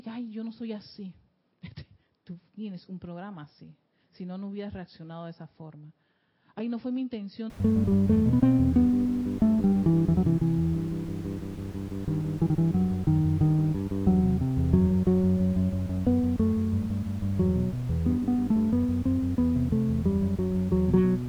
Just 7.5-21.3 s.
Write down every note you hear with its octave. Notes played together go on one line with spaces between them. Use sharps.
G2 A3
G2
G2 G3
E2 A3
B2
B3
B2 C4
E2
G2 B3
G2
G2
G2
G2 A3
G2
G3
G2
E3
G2
E2 E3
F#3
C3 E3
C3 E3
E2
G2
G2
G2
G2
G2
G2
G2
G2
G2 D#3
G2
G2 E3
D#3
G2 E3
F#2 F#3
F#2
F#2 D#3
F#2
G2 D#3
G2
G2
G2
E2 F#3
C3
C3
E2
F#2 F#3
F#2
F#2 F#3
F#2
F#2
F#2
F#2
F#2
F#2 B3
F#2
F#2 A3
F#2
G2
G2
G2
G2
E2 F#3
B2
B2
E2
G2 B3
G2
B3
G2
A3
G2
F#2 B3
F#2
F#2 C4
F#2
E2 B3
C3
C3 A3
E2
F#2 G3
F#2
F#2 F#3
F#2
E2 F#3
B2
F#3
B2